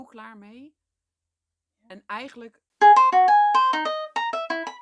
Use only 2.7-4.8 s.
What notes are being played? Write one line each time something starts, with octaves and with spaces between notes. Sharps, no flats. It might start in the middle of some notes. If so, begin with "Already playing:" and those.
G#4
C5
F#4
G#5
C5
D#4
D#5
A#5
E5
E4
B5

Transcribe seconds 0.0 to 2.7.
klaar mee. Ja. En eigenlijk,